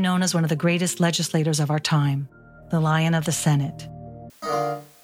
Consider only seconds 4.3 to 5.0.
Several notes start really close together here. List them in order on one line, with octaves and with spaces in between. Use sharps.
D#4 D#3 D3 F4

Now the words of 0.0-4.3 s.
known as one of the greatest legislators of our time the Lion of the Senate.